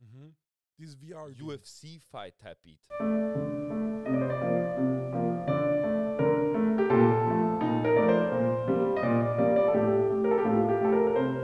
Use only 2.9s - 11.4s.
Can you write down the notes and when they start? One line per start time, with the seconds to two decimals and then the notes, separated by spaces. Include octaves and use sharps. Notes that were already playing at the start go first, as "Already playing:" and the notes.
Already playing: D5
3.00 A3
3.35 D3
3.70 A3
4.06 C3 D#5
4.14 D5
4.21 C5
4.30 D5
4.41 F3 A#3
4.77 C3
5.13 F3 A#3
5.47 D3 D5
5.83 A3
6.19 D3 A#4
6.54 A3
6.78 G4
6.90 A#2 A4
7.25 F3 A3
7.61 A#2 D#4
7.85 A#4
7.96 F3 A3 D5
8.08 C5
8.31 A#2
8.68 G3 A#3
8.97 D#5
9.03 A#2 D5
9.21 D5
9.38 G3 A#3 D5
9.56 D5
9.68 A4
9.74 A2 G4
10.09 A3
10.24 A#4
10.31 A4
10.38 G4
10.45 A2 F4
10.69 G4
10.81 A3 A4
10.92 A#4
11.07 A#4
11.16 C3 C5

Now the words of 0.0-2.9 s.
Mhm. Dieses VR. UFC-Fight-Type Beat.